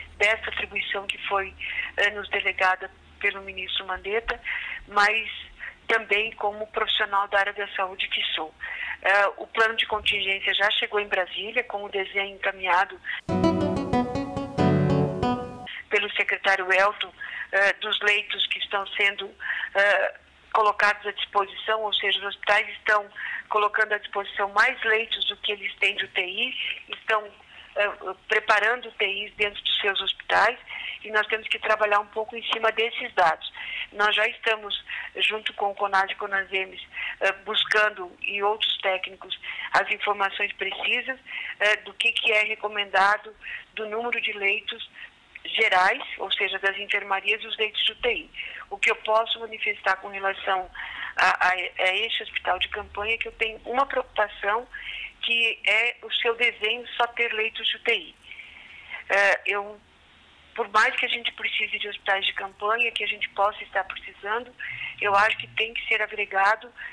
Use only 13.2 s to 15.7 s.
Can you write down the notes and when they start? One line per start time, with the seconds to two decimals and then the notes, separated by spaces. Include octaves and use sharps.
13.29 G2 F#3 B3 E4
13.44 E4
13.61 D4
13.76 C#4
13.93 B3
14.15 C#4
14.37 C#4
14.58 G2 D3 F#3 A3 B3
14.90 C#4
15.23 B3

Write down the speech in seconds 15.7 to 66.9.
pelo secretário Elton uh, dos leitos que estão sendo uh, colocados à disposição, ou seja, os hospitais estão colocando à disposição mais leitos do que eles têm de UTI, estão uh, preparando UTIs dentro dos seus hospitais e nós temos que trabalhar um pouco em cima desses dados. Nós já estamos, junto com o CONAS e CONASEMES, uh, buscando e outros técnicos as informações precisas uh, do que, que é recomendado do número de leitos gerais, ou seja, das enfermarias e os leitos de UTI. O que eu posso manifestar com relação a, a, a este hospital de campanha é que eu tenho uma preocupação que é o seu desenho só ter leitos de UTI. É, eu, por mais que a gente precise de hospitais de campanha, que a gente possa estar precisando, eu acho que tem que ser agregado